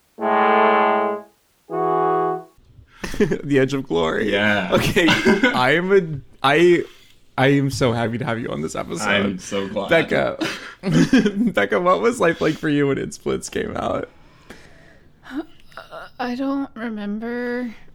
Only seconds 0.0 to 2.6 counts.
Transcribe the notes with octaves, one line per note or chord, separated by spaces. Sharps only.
A2 G#3 A3
E3 F#4 G#4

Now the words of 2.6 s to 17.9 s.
the edge of glory. Yeah. Okay. I am a I I am so happy to have you on this episode. I'm so glad. Becca. Becca, what was life like for you when It's Blitz came out? I don't remember.